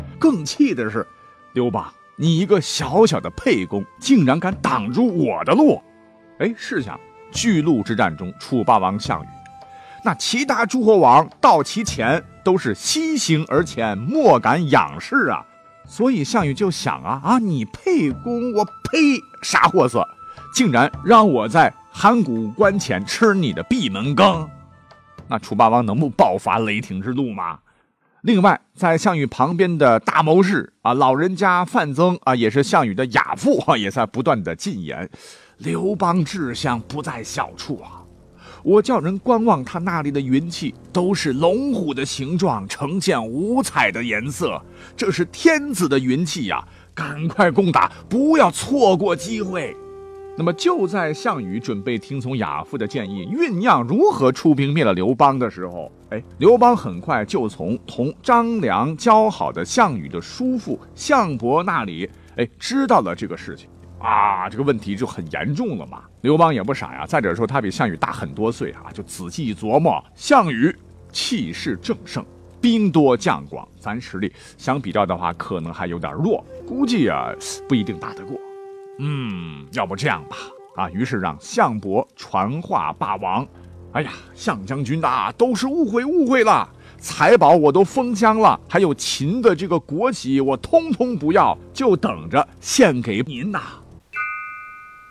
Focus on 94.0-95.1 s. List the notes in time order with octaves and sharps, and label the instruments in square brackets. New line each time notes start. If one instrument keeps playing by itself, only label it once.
[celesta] D#6 F#6 C7 D7 E7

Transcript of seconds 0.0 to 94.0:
更气的是，刘邦，你一个小小的沛公，竟然敢挡住我的路！哎，试想，巨鹿之战中，楚霸王项羽，那其他诸侯王到其前都是西行而前，莫敢仰视啊。所以项羽就想啊啊，你沛公，我呸，啥货色，竟然让我在函谷关前吃你的闭门羹，那楚霸王能不爆发雷霆之怒吗？另外，在项羽旁边的大谋士啊，老人家范增啊，也是项羽的亚父啊，也在不断的进言，刘邦志向不在小处啊。我叫人观望他那里的云气，都是龙虎的形状，呈现五彩的颜色。这是天子的云气呀！赶快攻打，不要错过机会。那么就在项羽准备听从亚父的建议，酝酿如何出兵灭了刘邦的时候，哎，刘邦很快就从同张良交好的项羽的叔父项伯那里，哎，知道了这个事情。啊，这个问题就很严重了嘛。刘邦也不傻呀，再者说他比项羽大很多岁啊，就仔细一琢磨，项羽气势正盛，兵多将广，咱实力相比较的话，可能还有点弱，估计啊不一定打得过。嗯，要不这样吧，啊，于是让项伯传话霸王。哎呀，项将军呐，都是误会误会了，财宝我都封箱了，还有秦的这个国玺，我通通不要，就等着献给您呐。